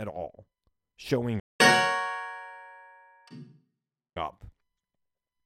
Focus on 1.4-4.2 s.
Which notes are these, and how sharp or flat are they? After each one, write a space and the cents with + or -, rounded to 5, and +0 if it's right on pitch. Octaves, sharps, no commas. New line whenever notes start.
A#4 -5 C#5 +0 F#5 +0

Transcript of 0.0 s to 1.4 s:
at all showing